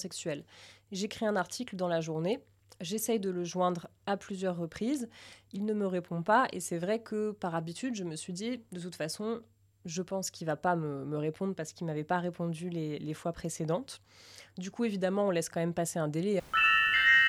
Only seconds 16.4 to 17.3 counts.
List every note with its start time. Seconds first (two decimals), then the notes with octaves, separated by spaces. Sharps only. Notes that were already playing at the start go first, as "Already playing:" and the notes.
16.54 E6 F#6 A6 A#6 E7 F7
16.93 G6 A#6 C7 F#7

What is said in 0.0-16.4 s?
sexuel. J'écris un article dans la journée. J'essaye de le joindre à plusieurs reprises. Il ne me répond pas et c'est vrai que par habitude, je me suis dit, de toute façon, je pense qu'il va pas me, répondre parce qu'il m'avait pas répondu les, fois précédentes. Du coup, évidemment, on laisse quand même passer un délai.